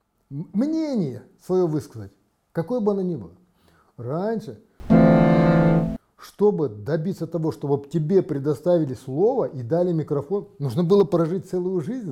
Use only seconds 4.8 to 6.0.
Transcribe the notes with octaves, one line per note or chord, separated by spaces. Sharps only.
D3 E3 F3 A3 C4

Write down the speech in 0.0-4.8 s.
Мнение свое высказать, какое бы оно ни было. Раньше,